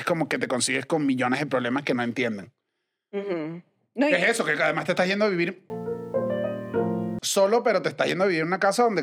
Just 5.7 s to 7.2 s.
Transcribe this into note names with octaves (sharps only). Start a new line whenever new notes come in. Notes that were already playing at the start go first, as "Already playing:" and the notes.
Already playing: A#2 F3 A4
A#4
A#2 G3 C5
D5
D#5
A2 F3 A#4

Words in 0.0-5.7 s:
como que te consigues con millones de problemas que no entienden. No, y, ¿Qué es eso? Que además te estás yendo a vivir